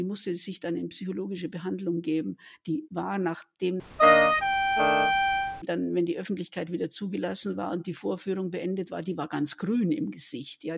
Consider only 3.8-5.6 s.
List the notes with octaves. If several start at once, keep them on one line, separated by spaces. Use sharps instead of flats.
D#3 A#3 D4 D#5
G5
D#3 A3 D4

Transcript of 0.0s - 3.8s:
musste sich dann in psychologische Behandlung geben. Die war nachdem